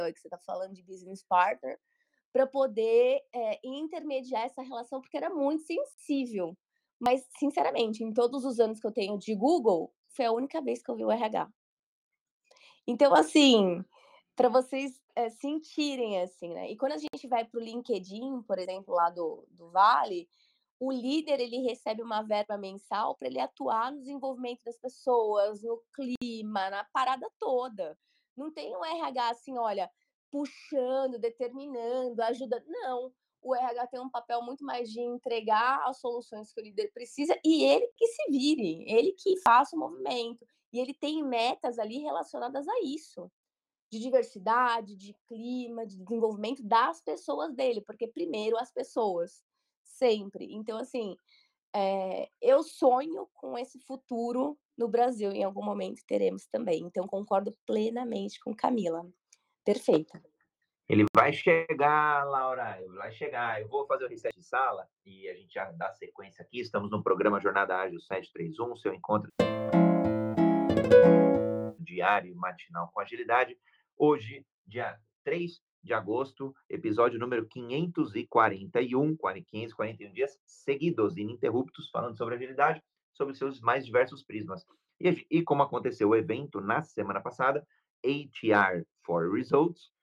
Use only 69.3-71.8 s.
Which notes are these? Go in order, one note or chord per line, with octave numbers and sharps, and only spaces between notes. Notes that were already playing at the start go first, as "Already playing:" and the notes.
A2 C5 D5
F3 G#3 C#4 E4
A2
F3 G#3 C#4 E4
A2 D5
C#5
C5
B4 C#5
F3 G#3 C#4 E4
A2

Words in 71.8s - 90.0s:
diário e matinal com agilidade. Hoje, dia 3 de agosto, episódio número 541, 541 dias seguidos, ininterruptos, falando sobre agilidade, sobre seus mais diversos prismas. E, e como aconteceu o evento na semana passada, ATR for Results,